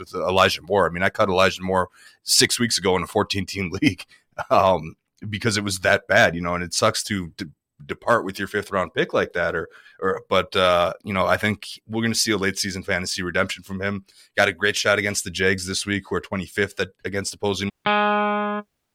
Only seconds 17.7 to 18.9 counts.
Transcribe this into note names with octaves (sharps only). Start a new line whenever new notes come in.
G#3